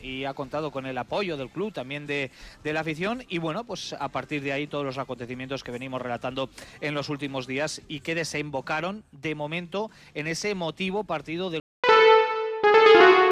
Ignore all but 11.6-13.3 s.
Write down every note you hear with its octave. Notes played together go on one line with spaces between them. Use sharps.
B4
A4
G#4
A4
G#4
F4
F#4